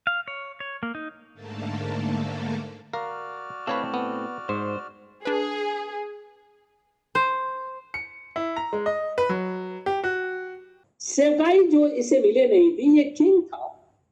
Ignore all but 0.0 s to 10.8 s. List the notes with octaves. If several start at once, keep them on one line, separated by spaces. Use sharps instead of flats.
F5
C#5
C#5
A#3
D#4
G#2 D3 A3 A#3 A4
F#4 A#4 D5 F5 F6
A2 C4 A4 B4 C#5 F5
B3
G#2 C5
D4 G#4 B4
C5
C#7
E4
A#5
G#3
D#5
B4
F#3
G4
F#4